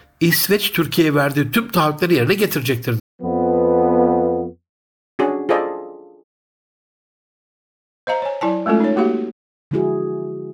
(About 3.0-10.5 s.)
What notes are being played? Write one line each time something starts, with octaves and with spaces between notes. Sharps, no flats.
F2 F3 B3
C#4 D4 F#4 G#4
F4 G#4 A4 C5 D5 D#5
C5 D#5 F5 A#5
C#5 G#5
F#3 E4 G#5 A5
G#3 A3 C#4 F4 A4
D#4 C#5
A#3 F#4 G4 F5
D3 F3 G#3 E4 F#4 G#4